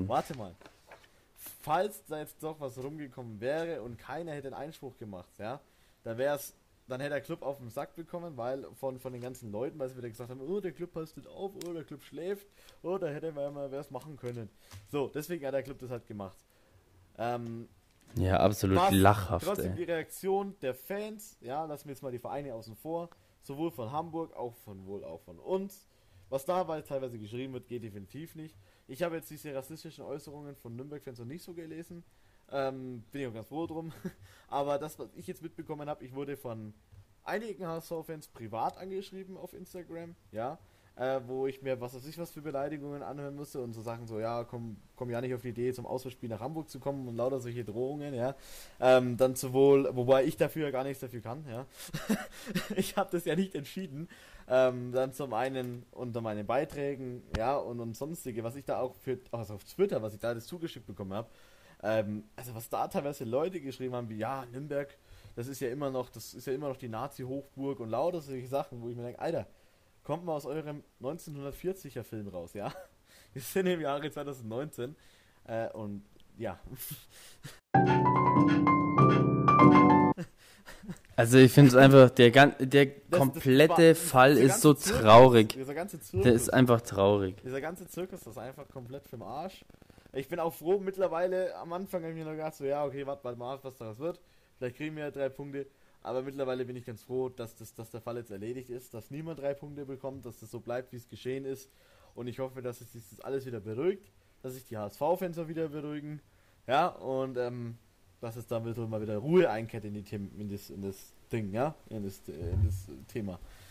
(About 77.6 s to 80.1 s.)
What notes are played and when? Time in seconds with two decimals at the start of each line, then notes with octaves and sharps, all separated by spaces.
77.74 D2 C3 F#3 G5
77.90 A5
78.05 B5
78.16 C6
78.26 B5
78.36 A1 G2 D3 C6
78.67 C6
78.97 D2 C3 E3 G3 D6
79.48 D6
79.59 G2 D3 F#3 B3 D4 C6
79.75 C6
79.90 A5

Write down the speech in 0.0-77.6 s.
Jetzt, warte mal. Falls da jetzt doch was rumgekommen wäre und keiner hätte einen Einspruch gemacht, ja, dann wäre es dann hätte der Club auf den Sack bekommen, weil von, von den ganzen Leuten, weil sie wieder gesagt haben, oh, der Club passt nicht auf, oh, der Club schläft, oh, da hätte man mal was machen können. So, deswegen hat der Club das halt gemacht. Ähm, ja, absolut lachhaft. Trotzdem ey. die Reaktion der Fans, ja, lassen wir jetzt mal die Vereine außen vor, sowohl von Hamburg, auch von wohl auch von uns. Was dabei teilweise geschrieben wird, geht definitiv nicht. Ich habe jetzt diese rassistischen Äußerungen von Nürnberg-Fans noch nicht so gelesen. Ähm, bin ich auch ganz froh drum. Aber das, was ich jetzt mitbekommen habe, ich wurde von einigen HSV-Fans privat angeschrieben auf Instagram, ja, äh, wo ich mir was weiß ich was für Beleidigungen anhören musste und so Sachen so, ja, komm, komm ja nicht auf die Idee, zum Auswärtsspiel nach Hamburg zu kommen und lauter solche Drohungen, ja. Ähm, dann sowohl, wobei ich dafür ja gar nichts dafür kann, ja. ich habe das ja nicht entschieden. Ähm, dann zum einen unter meinen Beiträgen, ja, und, und sonstige, was ich da auch für, also auf Twitter, was ich da alles zugeschickt bekommen habe, ähm, also was da teilweise Leute geschrieben haben, wie ja, Nürnberg, das ist ja immer noch, das ist ja immer noch die Nazi-Hochburg und lauter solche Sachen, wo ich mir denke, Alter, kommt mal aus eurem 1940er Film raus, ja? Wir sind im Jahre 2019 äh, und ja.